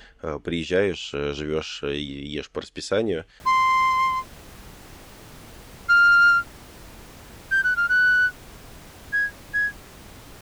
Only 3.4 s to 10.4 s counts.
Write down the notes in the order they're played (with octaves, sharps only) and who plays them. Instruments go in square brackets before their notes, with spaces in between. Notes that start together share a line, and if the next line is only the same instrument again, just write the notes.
[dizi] C6
F6
G6
F#6
F6
F#6
G#6
G#6